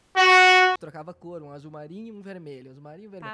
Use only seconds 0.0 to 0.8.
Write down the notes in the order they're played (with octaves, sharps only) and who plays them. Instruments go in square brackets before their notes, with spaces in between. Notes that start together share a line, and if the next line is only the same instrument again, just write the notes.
[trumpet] F#4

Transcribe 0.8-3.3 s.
Trocava cor, um azul marinho e um vermelho. Um azul marinho e um vermelho.